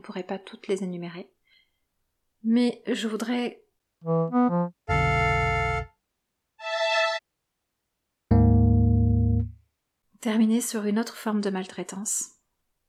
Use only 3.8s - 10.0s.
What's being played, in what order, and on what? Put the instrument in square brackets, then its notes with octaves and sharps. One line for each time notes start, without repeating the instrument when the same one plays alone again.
[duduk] E3
B3
F3
[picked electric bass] F1 B1 D3 [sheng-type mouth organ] A4 F5
[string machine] E5 A5
[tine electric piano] D2 G#2 A#3